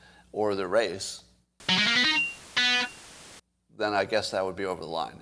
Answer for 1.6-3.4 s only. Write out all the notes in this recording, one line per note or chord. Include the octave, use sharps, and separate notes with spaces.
F#3
G#3
A#3
B3
D#4
B3